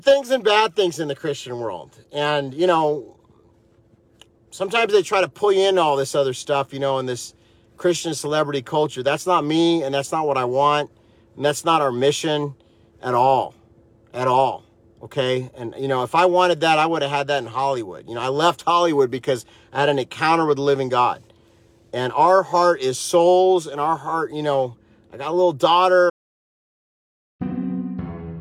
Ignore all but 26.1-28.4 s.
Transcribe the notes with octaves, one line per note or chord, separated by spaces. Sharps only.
F#3 B3 C4
E2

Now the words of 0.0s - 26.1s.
things and bad things in the Christian world, and you know, sometimes they try to pull you into all this other stuff, you know, in this Christian celebrity culture. That's not me, and that's not what I want, and that's not our mission at all, at all. Okay. And, you know, if I wanted that, I would have had that in Hollywood. You know, I left Hollywood because I had an encounter with the living God. And our heart is souls, and our heart, you know, I got a little daughter,